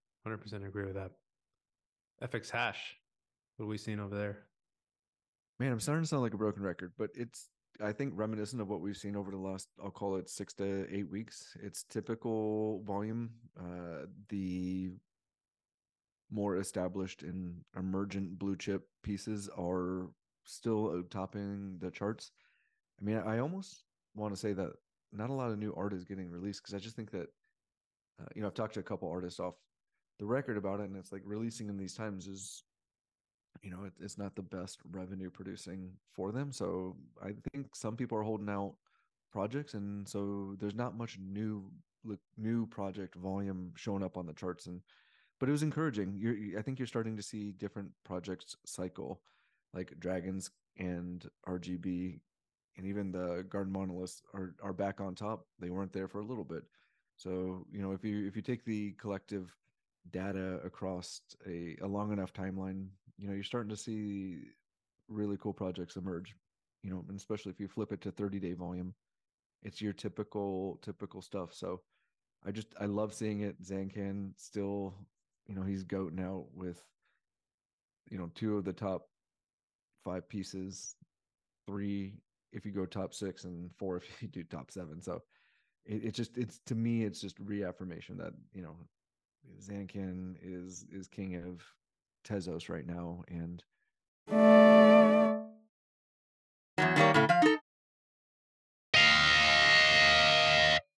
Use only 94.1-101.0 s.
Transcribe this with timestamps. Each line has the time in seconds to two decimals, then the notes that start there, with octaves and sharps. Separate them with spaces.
94.32 A3 D5
96.78 E2 G#2 F#3
96.96 D#3 G3 A#3 C#5
97.14 A2 C#3 A3
97.29 F3 F5
97.42 D#4 A4
98.94 D#5 F5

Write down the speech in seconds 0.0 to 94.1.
100% agree with that. Fx hash. What are we seeing over there? Man i'm starting to sound like a broken record but it's i think reminiscent of what we've seen over the last i'll call it six to eight weeks. It's typical volume uh the more established and emergent blue chip pieces are still topping the charts. I mean, I almost want to say that not a lot of new art is getting released because I just think that, uh, you know, I've talked to a couple artists off the record about it, and it's like releasing in these times is you know, it, it's not the best revenue producing for them. So I think some people are holding out projects, and so there's not much new look new project volume showing up on the charts. And but it was encouraging. You're, I think you're starting to see different projects cycle, like Dragons and RGB, and even the Garden Monoliths are are back on top. They weren't there for a little bit. So you know, if you if you take the collective data across a, a long enough timeline, you know, you're starting to see really cool projects emerge. You know, and especially if you flip it to 30 day volume, it's your typical typical stuff. So I just I love seeing it. Zancan still, you know, he's goating out with, you know, two of the top five pieces, three if you go top six, and four if you do top seven. So it, it just it's to me it's just reaffirmation that you know Zancan is is king of Tezos right now, and